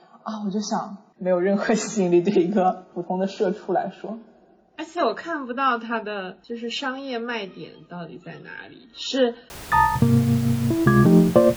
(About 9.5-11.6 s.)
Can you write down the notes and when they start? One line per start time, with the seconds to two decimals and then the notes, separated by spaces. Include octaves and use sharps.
9.72 C2 A5 A#5 D#6 A6
10.02 G#2 C3 A#3
10.70 E4
10.86 C#2 C3 G#3 F4 D6 G#6
11.05 F3 A3 D#4 G4
11.36 A#3 F4 C5 D5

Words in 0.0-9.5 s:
啊！我就想，没有任何吸引力对一个普通的社畜来说。而且我看不到它的就是商业卖点到底在哪里，是